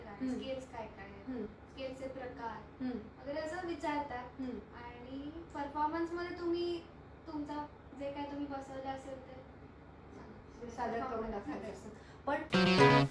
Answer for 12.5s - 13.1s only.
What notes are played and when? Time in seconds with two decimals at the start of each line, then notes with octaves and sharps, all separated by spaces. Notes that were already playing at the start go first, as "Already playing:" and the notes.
12.54 F3 F#3
12.66 F#3
12.78 C#3 G#3 B3 D#4
12.90 C#3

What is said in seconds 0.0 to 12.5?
काय. स्केल्स काय काय स्केलचे प्रकार. वगैरे असं विचारतात. आणि परफॉर्मन्समध्ये तुम्ही तुमचा जे काय तुम्ही बसवलं असेल ते सादर करून दाखवायचं असतं. पण